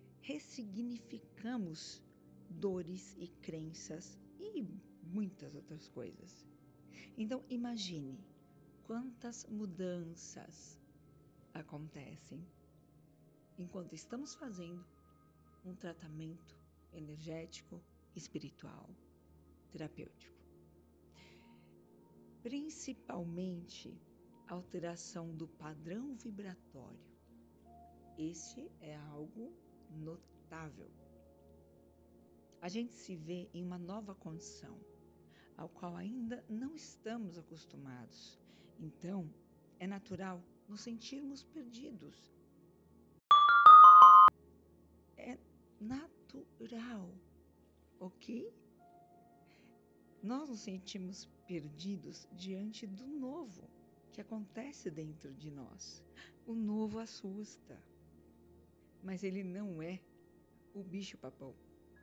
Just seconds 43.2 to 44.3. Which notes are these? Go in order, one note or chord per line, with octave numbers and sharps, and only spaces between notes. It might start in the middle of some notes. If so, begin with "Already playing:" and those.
D6
F6
D#6
C6
C6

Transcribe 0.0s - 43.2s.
ressignificamos dores e crenças e muitas outras coisas. Então imagine quantas mudanças acontecem enquanto estamos fazendo um tratamento energético, espiritual, terapêutico. Principalmente alteração do padrão vibratório. Este é algo notável. A gente se vê em uma nova condição ao qual ainda não estamos acostumados. Então, é natural nos sentirmos perdidos.